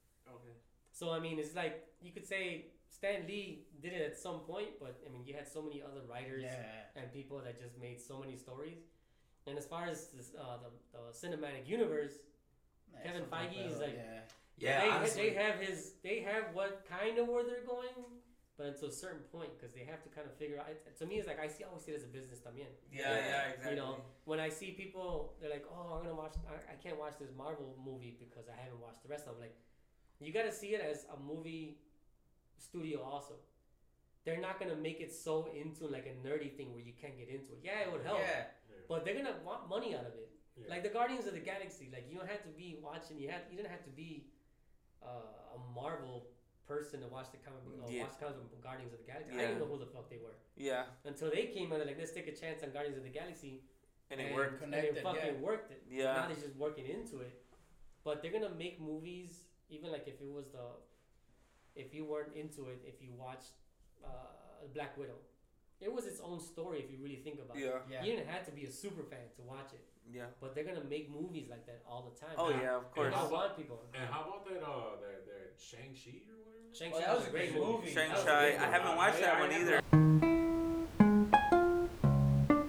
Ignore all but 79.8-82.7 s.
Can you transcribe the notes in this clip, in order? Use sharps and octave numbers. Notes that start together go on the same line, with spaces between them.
D#3
E4
G#3
G#5
F4
C#2
D4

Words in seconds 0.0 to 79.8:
okay So I mean, it's like you could say Stan Lee did it at some point, but I mean, you had so many other writers Yeah. and people that just made so many stories. And as far as this, uh, the, the cinematic universe, Kevin Feige is like- yeah. Yeah, they, honestly, they have his, they have what kind of where they're going, but until a certain point, because they have to kind of figure out. It, to me, it's like I see, I always see it as a business también. yeah yeah exactly You know, when I see people, they're like, "Oh, I'm gonna watch. I, I can't watch this Marvel movie because I haven't watched the rest of them." Like, you gotta see it as a movie studio also. they're not gonna make it so into like a nerdy thing where you can't get into it. Yeah, it would help, Yeah. but they're gonna want money out of it. Yeah. Like the Guardians of the Galaxy, like you don't have to be watching. You had you didn't have to be uh, a Marvel person to watch the comic book. Or Yeah. Watch the comic book Guardians of the Galaxy. I Yeah. didn't know who the fuck they were Yeah, until they came out. Like let's take a chance on Guardians of the Galaxy, and it worked. And Connected, it fucking yeah. worked it. Yeah. Now they're just working into it, but they're gonna make movies. Even like if it was the, if you weren't into it, if you watched uh, Black Widow, it was its own story. If you really think about it. Yeah, Yeah. You didn't have to be a super fan to watch it, yeah. but they're gonna make movies like that all the time. Oh Now, yeah, of course. I want people. And how about that? Uh, that that Shang Chi or whatever. Shang-Chi Oh, that was, was a great movie. Shang That was a Chi. I haven't watched that one either.